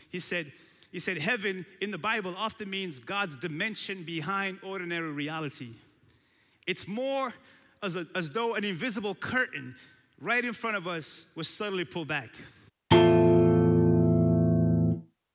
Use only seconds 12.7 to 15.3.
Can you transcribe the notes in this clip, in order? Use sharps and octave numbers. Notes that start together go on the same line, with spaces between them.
E2 A2 F3 A3 F4 A5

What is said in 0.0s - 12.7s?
He said, he said, heaven in the Bible often means God's dimension behind ordinary reality. It's more as, a, as though an invisible curtain right in front of us was suddenly pulled back.